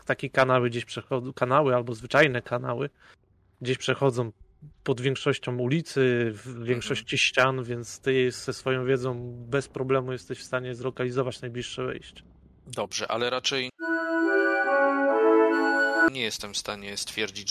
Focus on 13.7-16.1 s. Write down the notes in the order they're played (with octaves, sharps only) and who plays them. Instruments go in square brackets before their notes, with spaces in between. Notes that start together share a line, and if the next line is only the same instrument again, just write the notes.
[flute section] E4 F#6
G4 C#5
C#4
E4 A4
C#4 F#6
E4